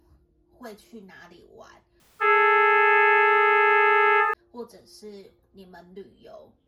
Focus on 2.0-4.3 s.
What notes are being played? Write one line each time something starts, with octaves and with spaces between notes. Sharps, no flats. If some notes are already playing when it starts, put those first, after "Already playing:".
G#4 A4